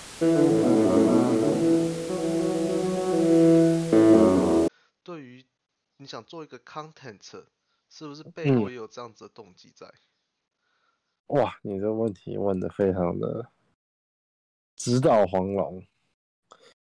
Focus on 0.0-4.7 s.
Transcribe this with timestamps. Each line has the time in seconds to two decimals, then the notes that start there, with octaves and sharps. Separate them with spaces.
0.21 E3
0.36 D3
0.49 A2
0.64 B2
0.76 A2
0.87 F#2
0.97 A2
1.08 B2
1.29 A2
1.43 D3
1.51 E3
2.09 F#3
2.17 E3
2.39 F#3
2.54 E3
2.69 F#3
2.83 F#3
2.97 F#3
3.12 E3
3.92 A2
4.14 F#2
4.35 E2